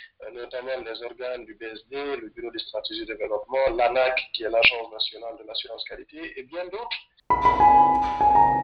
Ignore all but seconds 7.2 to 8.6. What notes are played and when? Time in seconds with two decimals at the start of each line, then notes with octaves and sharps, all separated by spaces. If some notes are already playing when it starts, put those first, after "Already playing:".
7.30 B5
7.45 B5
7.60 G#5
8.21 G#5
8.35 A#5